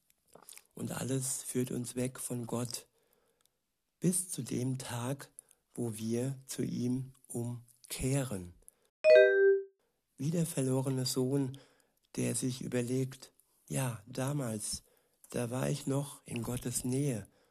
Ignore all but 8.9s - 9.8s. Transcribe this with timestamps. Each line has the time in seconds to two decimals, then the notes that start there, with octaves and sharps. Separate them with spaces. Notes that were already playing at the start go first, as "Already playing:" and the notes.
9.04 D#5
9.10 B4
9.15 G4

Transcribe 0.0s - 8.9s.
Und alles führt uns weg von Gott bis zu dem Tag, wo wir zu ihm umkehren.